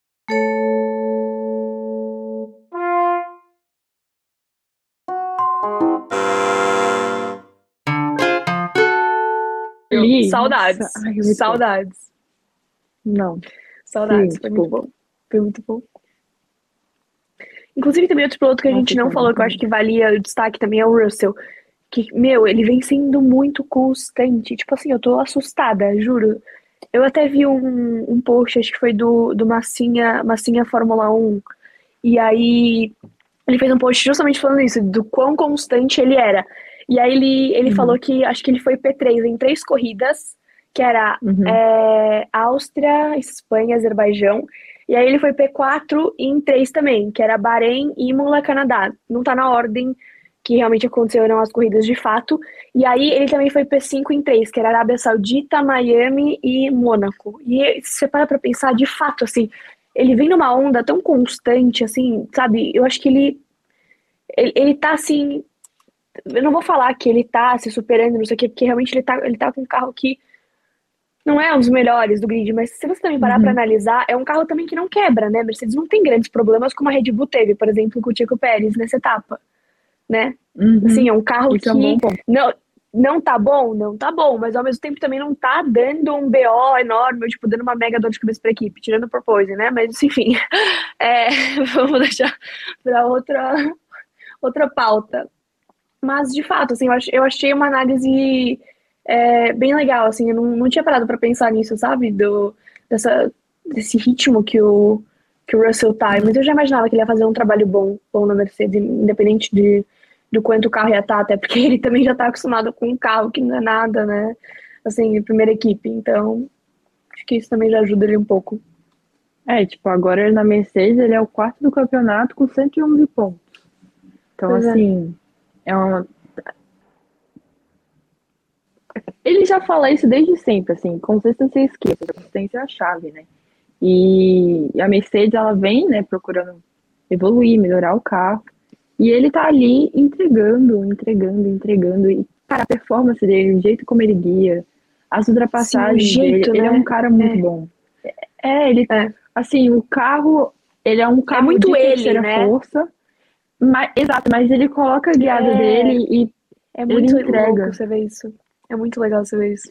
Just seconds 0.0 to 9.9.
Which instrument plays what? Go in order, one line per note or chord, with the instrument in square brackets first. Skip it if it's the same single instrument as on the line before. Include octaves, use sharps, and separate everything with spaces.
[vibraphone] A3 A4 C#5
[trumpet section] F4
[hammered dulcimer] F#4
[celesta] C6
[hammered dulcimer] G#3
[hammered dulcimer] C4 [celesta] E4
[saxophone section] G2 A#2 A#3 C4 F5
[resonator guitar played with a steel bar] D3
F4 G#4 C5
F3
F#4 A4